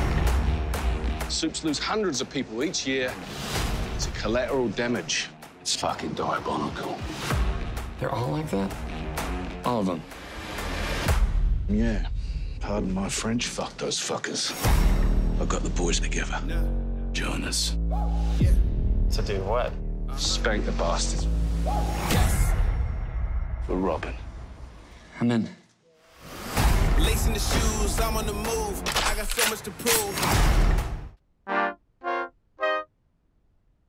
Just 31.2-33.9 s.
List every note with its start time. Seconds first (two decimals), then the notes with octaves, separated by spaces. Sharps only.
31.48 G3 A#3 D4 F4
32.04 C4 F4 A#4 C#5 F5
32.59 D#4 G4 C5 D#5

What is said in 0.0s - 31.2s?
Soups lose hundreds of people each year. It's a collateral damage. It's fucking diabolical. They're all like that? All of them. Yeah. Pardon my French. Fuck those fuckers. I've got the boys together. Join us. To do what? Spank the bastards. Yes. For Robin. I'm in. Lacing the shoes, I'm on the move. I got so much to prove.